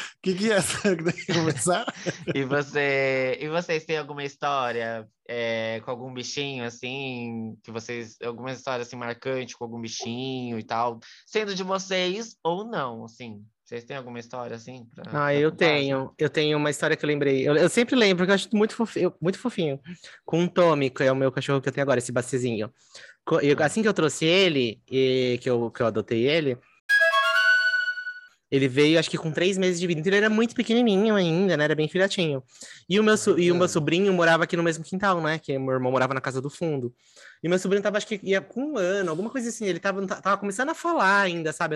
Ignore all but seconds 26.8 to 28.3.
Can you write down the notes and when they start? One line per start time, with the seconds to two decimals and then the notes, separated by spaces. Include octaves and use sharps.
26.89 G#6
27.01 E5
27.12 C#6
27.23 F6
27.35 F#6